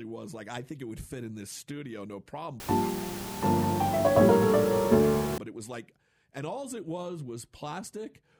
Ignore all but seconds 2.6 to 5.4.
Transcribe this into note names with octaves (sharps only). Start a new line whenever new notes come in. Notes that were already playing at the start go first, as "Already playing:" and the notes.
A#1 A#2 G3 A5
G1 G2 F3 A#3 A5
A5
G5
E5
C#5
A#1 A2 G3 C#5
A#4
A4
D5
D2 D3 A3